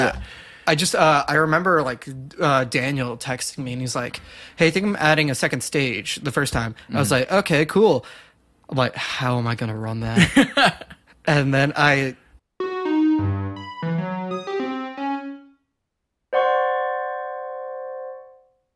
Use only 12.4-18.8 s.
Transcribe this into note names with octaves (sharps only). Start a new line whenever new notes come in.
F#4
D#4
G2
B5
E3
F#3
D#6
G4
C4
C#4
C5 D5 F#5 C6 C#6